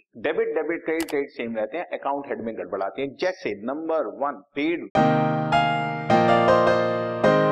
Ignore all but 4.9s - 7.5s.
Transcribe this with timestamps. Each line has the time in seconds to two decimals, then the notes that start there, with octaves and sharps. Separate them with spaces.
4.95 C3 D#3 A#3 D#5 G5
5.52 F5 G#5
6.09 A#2 F3 A#3 D#5 G5
6.28 D5 F5
6.48 C5 D#5
6.67 C5 D#5
7.23 D#3 G#3 C4 C5 D#5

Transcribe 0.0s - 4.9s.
debit debit, credit credit same रहते हैं, अकाउंट हेड में गड़बड़ाते हैं। जैसे number one paid